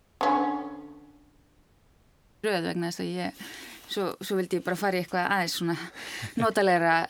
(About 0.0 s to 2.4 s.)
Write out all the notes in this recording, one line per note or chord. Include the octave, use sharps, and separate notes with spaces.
D3 C#4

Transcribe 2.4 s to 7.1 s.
röð vegna þess að ég svo, svo vildi ég bara fara í eitthvað aðeins svona notalegra